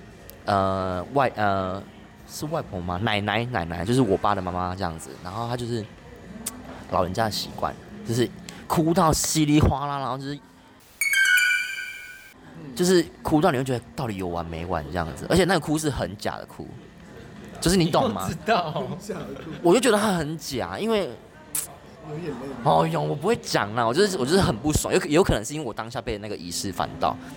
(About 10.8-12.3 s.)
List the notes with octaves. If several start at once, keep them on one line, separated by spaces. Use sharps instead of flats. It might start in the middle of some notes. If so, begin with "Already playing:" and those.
C#7
G6
F#6
D7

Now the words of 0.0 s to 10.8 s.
呃外呃。是外婆吗？奶奶，奶奶就是我爸的妈妈这样子。然后她就是老人家的习惯，就是哭到稀里哗啦，然后就是